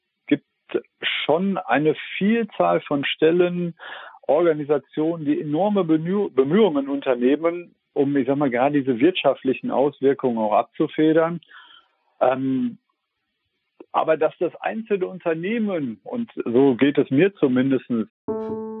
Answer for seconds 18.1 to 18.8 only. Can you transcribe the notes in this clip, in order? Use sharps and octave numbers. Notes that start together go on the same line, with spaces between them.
A3
A3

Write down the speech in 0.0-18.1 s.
gibt schon eine Vielzahl von Stellen, Organisationen, die enorme Bemühungen unternehmen, um, ich sag mal, gerade diese wirtschaftlichen Auswirkungen auch abzufedern. Ähm, aber dass das einzelne Unternehmen, und so geht es mir zumindest,